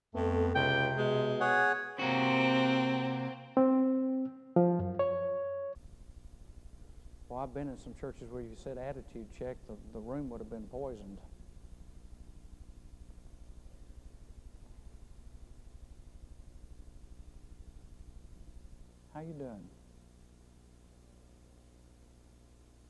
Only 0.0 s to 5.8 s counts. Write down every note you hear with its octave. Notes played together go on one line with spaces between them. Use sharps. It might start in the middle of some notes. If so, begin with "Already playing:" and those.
F2 A3 B3
C#2 C3 G5
B2 G#3
G#4 C#5 F#5
C3 A#3 C4 F#4
C4
F3
F#2
C#5